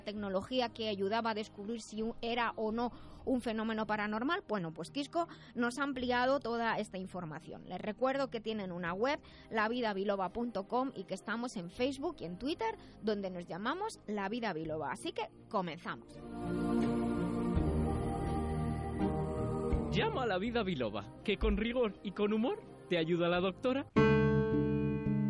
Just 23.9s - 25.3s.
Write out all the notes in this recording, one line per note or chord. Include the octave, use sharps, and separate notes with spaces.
D2 C#3 G#3 A3 D4
D2 C#3 G#3 D4
C#3 G#3 D4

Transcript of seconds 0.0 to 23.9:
tecnología que ayudaba a descubrir si era o no un fenómeno paranormal? Bueno, pues Quisco nos ha ampliado toda esta información. Les recuerdo que tienen una web, lavidabiloba.com y que estamos en Facebook y en Twitter, donde nos llamamos La Vida Biloba. Así que comenzamos. Llama a la vida biloba, que con rigor y con humor Te ayuda la doctora